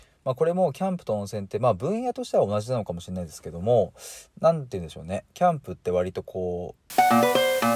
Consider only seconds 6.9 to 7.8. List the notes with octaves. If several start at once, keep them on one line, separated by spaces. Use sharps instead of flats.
F#5
A#2
B4
C5
A#2